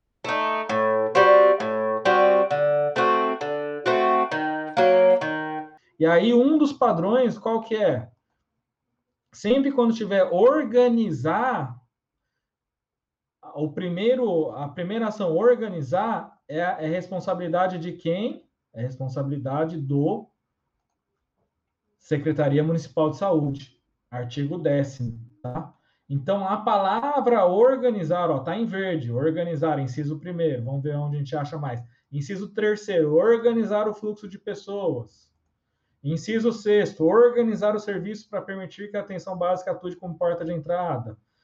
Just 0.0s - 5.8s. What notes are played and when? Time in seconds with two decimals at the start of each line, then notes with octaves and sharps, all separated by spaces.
0.25 A3 D#4
0.69 A2
1.15 G3 C4 F#4
1.60 A2
2.05 G3 C4 F#4
2.51 D3
2.96 A3 C4 F#4
3.41 D3
3.86 A3 C4 F#4
4.32 D#3
4.77 F#3 A#3
5.21 D#3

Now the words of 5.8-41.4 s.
E aí, um dos padrões, qual que é? Sempre quando tiver organizar, o primeiro, a primeira ação, organizar, é, é responsabilidade de quem? é responsabilidade do Secretaria Municipal de Saúde, artigo 10 tá? Então, a palavra organizar, ó, tá em verde, organizar, inciso primeiro, vamos ver onde a gente acha mais. Inciso terceiro, organizar o fluxo de pessoas. Inciso sexto, organizar o serviço para permitir que a atenção básica atue como porta de entrada.